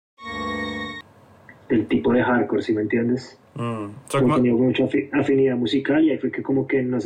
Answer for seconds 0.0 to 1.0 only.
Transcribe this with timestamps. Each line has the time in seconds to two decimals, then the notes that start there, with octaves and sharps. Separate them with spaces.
0.23 D2 G2 A#3 C#6 A#6